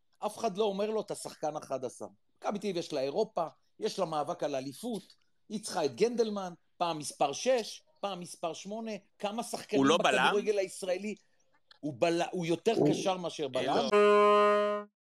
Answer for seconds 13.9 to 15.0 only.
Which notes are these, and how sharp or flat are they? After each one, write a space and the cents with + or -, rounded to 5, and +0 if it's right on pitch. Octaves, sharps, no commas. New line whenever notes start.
G#3 -5